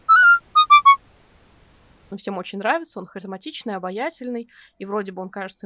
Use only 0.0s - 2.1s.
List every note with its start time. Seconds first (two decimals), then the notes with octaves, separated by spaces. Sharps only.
0.09 E6
0.16 F#6
0.24 F6
0.56 D#6
0.70 D6
0.86 C#6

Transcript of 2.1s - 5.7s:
им всем очень нравится, он харизматичный, обаятельный, и вроде бы он кажется